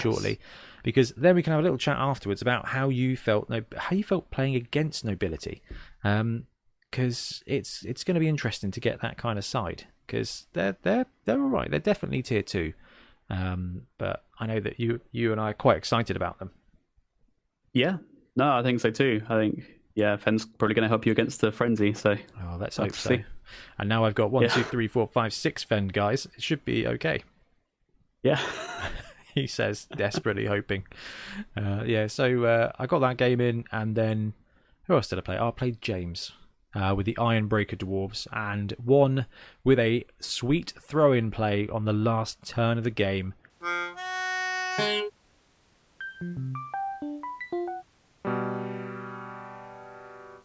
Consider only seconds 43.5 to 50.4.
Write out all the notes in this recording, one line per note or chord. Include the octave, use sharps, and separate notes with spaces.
F3
F#4
G#3
G6
F3
C3
D6
G5
D4
B5
B6
F4
F#5
B2 G3